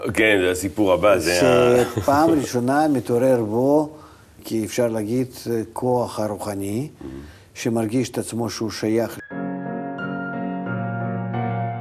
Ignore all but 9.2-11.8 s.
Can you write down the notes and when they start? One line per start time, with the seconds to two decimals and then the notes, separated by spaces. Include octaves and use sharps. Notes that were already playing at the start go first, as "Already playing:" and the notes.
Already playing: G#6
9.31 C#3 F#3 A#3
9.65 C#3 F#3 A#3
9.98 C#3 F#3 A#3 F6
10.33 C#3 F#3 A#3
10.66 A#2 F#3 A#3 F6
11.00 A#2 F#3 A#3
11.33 A#2 F#3 A#3 F#5
11.50 F5